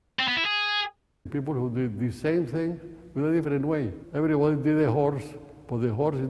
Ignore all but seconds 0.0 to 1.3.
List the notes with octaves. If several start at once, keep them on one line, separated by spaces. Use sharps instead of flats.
C4
B3
E4
G#4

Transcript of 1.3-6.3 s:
people who did the same thing with a different way. Everybody did a horse, but the horse is